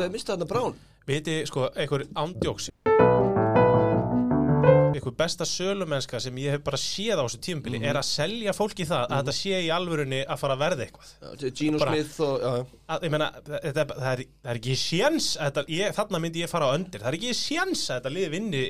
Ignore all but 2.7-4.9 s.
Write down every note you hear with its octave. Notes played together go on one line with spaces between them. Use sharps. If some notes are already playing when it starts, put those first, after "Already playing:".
A4
B1 B4
G3
A2
B1 B4
A2
B1
B3
D2
D3
B4
D3 C5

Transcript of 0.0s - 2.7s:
að mista þarna brán Viti, sko, einhver ándjóks,